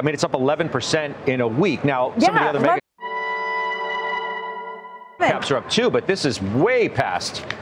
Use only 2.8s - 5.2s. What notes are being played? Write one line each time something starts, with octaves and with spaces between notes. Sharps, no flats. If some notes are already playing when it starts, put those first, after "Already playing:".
F#3 G3 A3 F5 B5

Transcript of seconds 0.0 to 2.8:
I mean, it's up 11% in a week. Now, Yeah, some of the other 11.